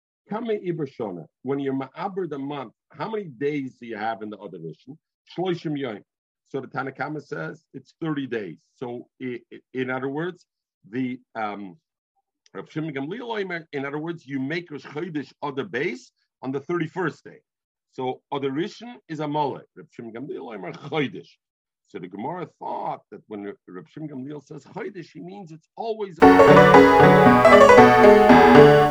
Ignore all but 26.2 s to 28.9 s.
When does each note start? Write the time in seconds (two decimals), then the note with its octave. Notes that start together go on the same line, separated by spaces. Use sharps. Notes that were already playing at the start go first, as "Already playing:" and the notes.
26.22 F#2 F#4 A4
26.39 A4 C#5
26.48 D3 F#3
26.56 B4 D5
26.74 F#2 G#4 B4
27.00 D3 F#3
27.26 B2
27.45 E5
27.51 G#3 D5
27.61 C#5
27.69 B4
27.77 B2 F#4 A4
28.03 G#3
28.29 E2
28.55 D3 A3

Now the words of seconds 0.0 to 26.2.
Come Iber Shona. When you're Ma'aber the month, how many days do you have in the other mission? Shloishim Yoim. So the Tanakama says it's 30 days. So in other words, the um, in other words, you make Rosh Chodesh other base on the 31st day. So other Rishon is a mullet. So the Gemara thought that when Reb Shimon Gamliel says Chodesh, he means it's always